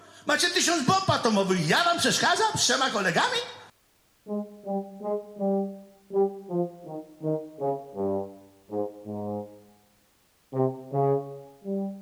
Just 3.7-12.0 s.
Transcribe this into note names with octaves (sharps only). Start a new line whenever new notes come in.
G#3
G3
G#3
G3
G3
F3
D#3
D#3
C#3
G2
G#2
G#2
C3
C#3
G3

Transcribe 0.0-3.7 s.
Macie tysiąc bomb atomowych. Ja wam przeszkadzam z trzema kolegami?